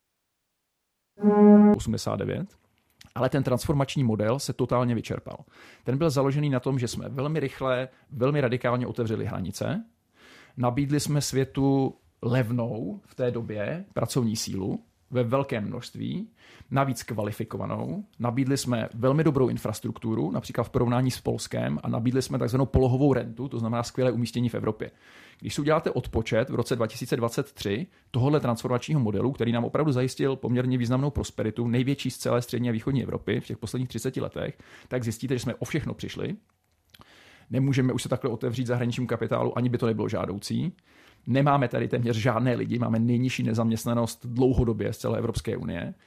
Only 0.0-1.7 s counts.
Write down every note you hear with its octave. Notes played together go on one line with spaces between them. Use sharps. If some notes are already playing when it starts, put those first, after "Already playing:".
G#3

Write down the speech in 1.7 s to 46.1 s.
89, ale ten transformační model se totálně vyčerpal. Ten byl založený na tom, že jsme velmi rychle, velmi radikálně otevřeli hranice, nabídli jsme světu levnou v té době pracovní sílu ve velkém množství, navíc kvalifikovanou. Nabídli jsme velmi dobrou infrastrukturu, například v porovnání s Polskem, a nabídli jsme takzvanou polohovou rentu, to znamená skvělé umístění v Evropě. Když si uděláte odpočet v roce 2023 tohohle transformačního modelu, který nám opravdu zajistil poměrně významnou prosperitu, největší z celé střední a východní Evropy v těch posledních 30 letech, tak zjistíte, že jsme o všechno přišli. Nemůžeme už se takhle otevřít zahraničnímu kapitálu, ani by to nebylo žádoucí. Nemáme tady téměř žádné lidi, máme nejnižší nezaměstnanost dlouhodobě z celé Evropské unie.